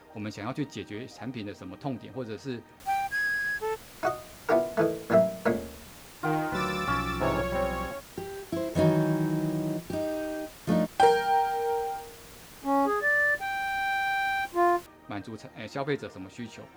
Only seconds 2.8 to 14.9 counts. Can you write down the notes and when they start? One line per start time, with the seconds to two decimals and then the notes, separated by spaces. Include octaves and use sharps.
2.86 G5
3.11 G#6
3.61 A4
4.03 D#4 F#4 D#5
4.49 B3 D4 E4 F4 G4 A#4
4.77 D#3 E3 A3
5.10 A1 F#2 G3 A#3 E5
5.46 D2 A#2 G#3 A#3 C#4
6.23 D#3 F4 G5
6.52 D2 F#3 B4 D6 E6 A6
6.87 B1 F3 C#4
7.21 G#2 C3 E3 C#5
7.52 G3 C4
8.18 G4
8.52 E4 C5
8.75 D#3 E3 F#3 D#4
9.90 D#4 G4
10.67 F3 A3 D4 D#4
11.00 A#4 G5
12.64 C#4
12.86 G#4
13.02 D5
13.41 G5
14.55 F4